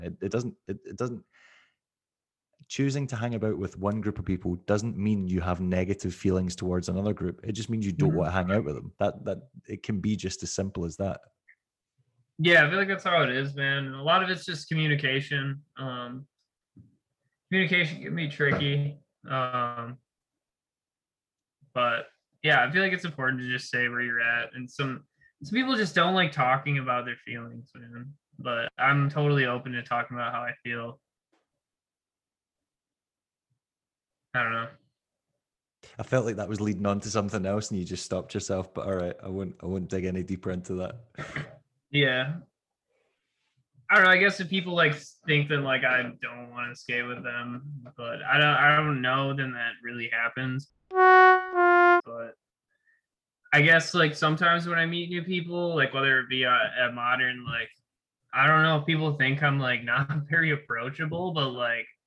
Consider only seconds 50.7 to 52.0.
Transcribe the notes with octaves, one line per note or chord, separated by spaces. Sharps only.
F#4
F4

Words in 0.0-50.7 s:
It, it doesn't it, it doesn't choosing to hang about with one group of people doesn't mean you have negative feelings towards another group. It just means you don't Mhm. want to hang out with them. That that it can be just as simple as that. Yeah, I feel like that's how it is, man. A lot of it's just communication. Um, communication can be tricky. Um, but yeah, I feel like it's important to just say where you're at. And some some people just don't like talking about their feelings, man. But I'm totally open to talking about how I feel. I don't know. I felt like that was leading on to something else, and you just stopped yourself. But all right, I won't. I won't dig any deeper into that. Yeah. I don't know. I guess if people like think that like I don't want to skate with them, but I don't. I don't know. Then that really happens.